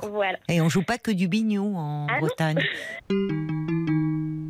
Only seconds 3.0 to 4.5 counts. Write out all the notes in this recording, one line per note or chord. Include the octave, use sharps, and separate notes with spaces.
G3 G4
D#3 D#4
D#3 D#4
E3 E4
D#3 D#4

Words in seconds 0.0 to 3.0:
Voilà. Et on joue pas que du bignou en Ah. Bretagne.